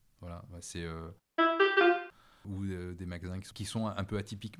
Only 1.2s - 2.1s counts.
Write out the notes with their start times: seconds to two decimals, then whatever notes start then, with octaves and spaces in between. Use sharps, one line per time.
1.39 E4
1.60 G4
1.77 G4
1.81 F4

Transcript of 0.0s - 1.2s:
Voilà, c'est